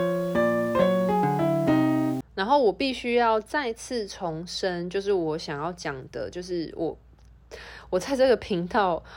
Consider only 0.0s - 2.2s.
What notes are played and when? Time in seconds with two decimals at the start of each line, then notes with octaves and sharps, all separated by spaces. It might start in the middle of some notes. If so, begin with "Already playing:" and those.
Already playing: F3 C#5
0.35 A#2 D5
0.75 C5
0.79 F#3 C#5
1.09 G#4
1.23 D3
1.39 E4
1.67 C3 D#4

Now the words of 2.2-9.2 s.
然后我必须要再次重申，就是我想要讲的，就是我我在这个频道，